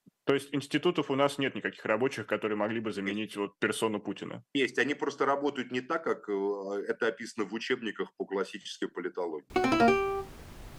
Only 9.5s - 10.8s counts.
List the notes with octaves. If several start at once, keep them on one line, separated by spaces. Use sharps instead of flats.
F#4
C4
E4
A#3
G4